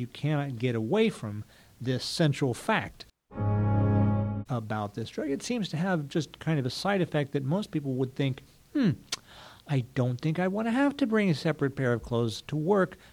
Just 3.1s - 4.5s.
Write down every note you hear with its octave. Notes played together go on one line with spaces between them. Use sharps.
F1 G#2 G#3 C#4